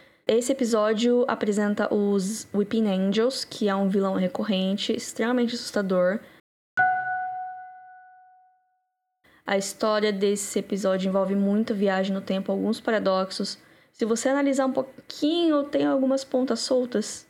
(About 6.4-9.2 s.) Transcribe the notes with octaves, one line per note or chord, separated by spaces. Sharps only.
F#5 F#6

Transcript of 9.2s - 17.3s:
A história desse episódio envolve muita viagem no tempo, alguns paradoxos. Se você analisar um pouquinho, tem algumas pontas soltas.